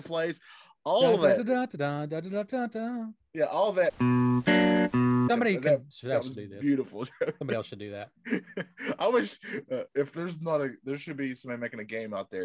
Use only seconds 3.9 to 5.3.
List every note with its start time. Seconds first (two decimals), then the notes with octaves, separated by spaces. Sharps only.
4.00 B2
4.47 F#3 A#3 D4
4.94 B2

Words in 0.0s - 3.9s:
that plays, all of that, Yeah, all that.